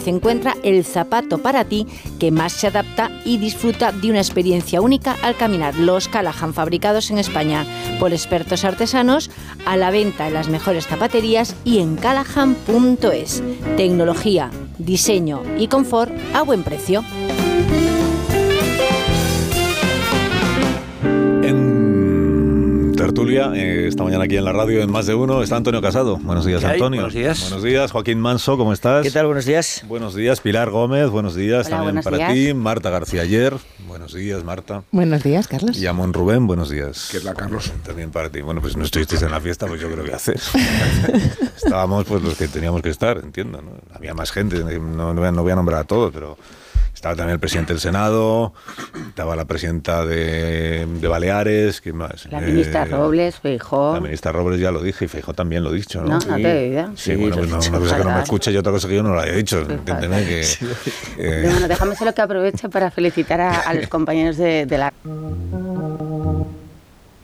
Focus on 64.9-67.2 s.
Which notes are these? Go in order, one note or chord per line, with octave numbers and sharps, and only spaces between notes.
D#3
F2
F#3
D#3
D#3
F2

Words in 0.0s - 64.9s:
Encuentra el zapato para ti que más se adapta y disfruta de una experiencia única al caminar. Los Callahan fabricados en España por expertos artesanos, a la venta en las mejores zapaterías y en callahan.es. Tecnología, diseño y confort a buen precio. Tertulia, eh, esta mañana aquí en la radio en Más de Uno, está Antonio Casado. Buenos días. Antonio. Buenos días. Buenos días, Joaquín Manso, ¿cómo estás? ¿Qué tal? Buenos días. Buenos días, Pilar Gómez, buenos días Hola, también buenos para días. ti. Marta García Ayer, buenos días, Marta. Buenos días, Carlos. Y Amón Rubén, buenos días. ¿Qué tal, Carlos? También para ti. Bueno, pues no estuvisteis en la fiesta, pues yo creo que haces. Estábamos pues los que teníamos que estar, entiendo. ¿no? Había más gente, no, no voy a- no voy a nombrar a todos, pero estaba también el presidente del Senado, estaba la presidenta de, de Baleares, ¿quién más? La ministra Eh, Robles, Feijó. La ministra Robles ya lo dije y Feijó también lo he dicho, ¿no? No, no te he oído. Sí, bueno, pues no, una cosa que no me escuche y otra cosa que yo no lo haya dicho. Que... eh, Bueno, déjame solo que aproveche para felicitar a, a los compañeros de, de La